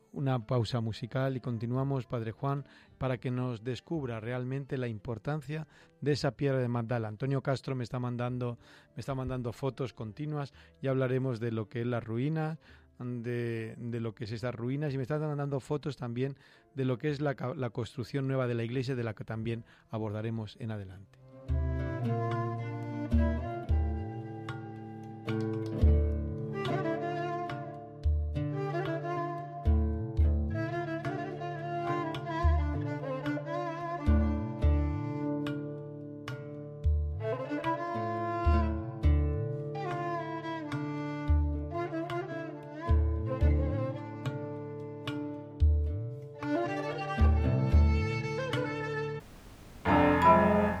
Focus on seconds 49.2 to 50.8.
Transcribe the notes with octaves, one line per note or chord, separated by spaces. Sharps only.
F1 F2 D3 A#5
F3 F#3 G#3 B5